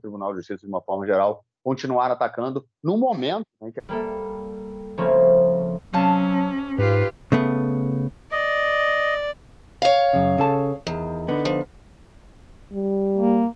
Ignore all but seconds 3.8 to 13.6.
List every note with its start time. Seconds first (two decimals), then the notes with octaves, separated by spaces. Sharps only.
3.89 G3 A#3 A4
4.97 C#3 F3 A3 A#3 C4 C#4
5.93 C3 F#3 C#4 F5 A5
6.78 G#2 F4 G4 B4
7.32 C#3 A3 B3
8.32 D5 D#5
9.82 C#5 F5
10.13 F#2 C#3
10.38 C#3 A4 A5
10.87 E2 D#3
11.28 D3 B3 D#4
11.45 F3
12.73 G3
13.17 A#3